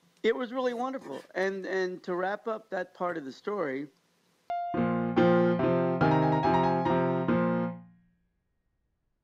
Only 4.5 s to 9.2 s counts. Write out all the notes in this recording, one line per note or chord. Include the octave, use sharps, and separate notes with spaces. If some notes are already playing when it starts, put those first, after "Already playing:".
Already playing: F5
A#2 F3
A#2 F3 G5
C3 F3
C3 D#3 G#5
A#5
G#5
A#5
C3 F3 G#5
A#5
G#5
C3 F3 A#5
A#2 F3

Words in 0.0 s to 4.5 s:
it was really wonderful. And and to wrap up that part of the story,